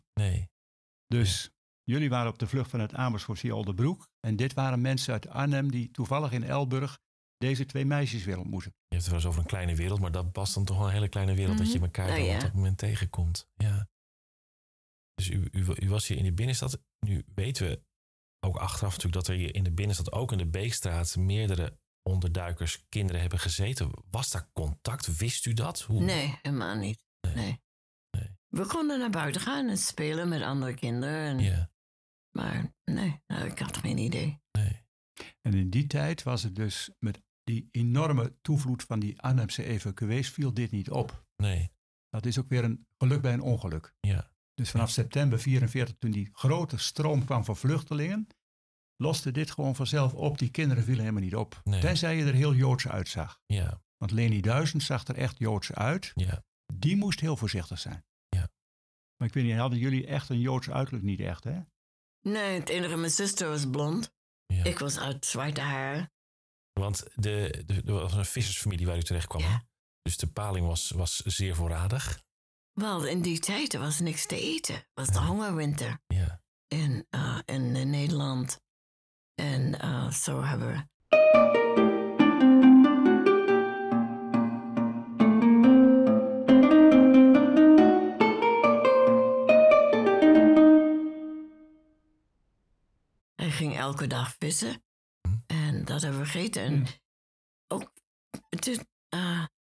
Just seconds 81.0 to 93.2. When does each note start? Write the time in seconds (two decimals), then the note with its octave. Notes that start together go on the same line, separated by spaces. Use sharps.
81.13 D#5
81.34 A#2 D5
81.55 A#4
81.76 A2 G4
82.19 A2 D4
82.40 C4
82.62 A2 C4
82.84 D4
83.05 A2 F#4
83.26 G4
83.48 A#2 G4
83.92 A#2
84.34 A#2
84.77 A#2
85.20 A#2 A3
85.42 A#3
85.63 A#2 C4
86.07 A2
86.48 A2 C4
86.63 D4
86.71 D#4
86.92 A#2 C4
87.14 C4
87.34 A#2 D4
87.57 D#4
87.78 A2 F#4
88.20 A2 A4
88.42 A#4
88.64 A#2 D5
88.85 C5
89.07 A#2
89.49 A#2 D#5
89.71 D5
89.93 A#2 A4
90.06 G4
90.22 D#4
90.35 A2 D#4
90.57 D#4